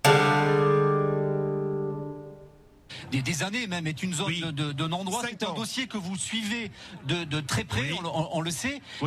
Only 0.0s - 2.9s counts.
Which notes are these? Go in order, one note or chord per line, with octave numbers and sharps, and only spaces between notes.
D3 G3 G#3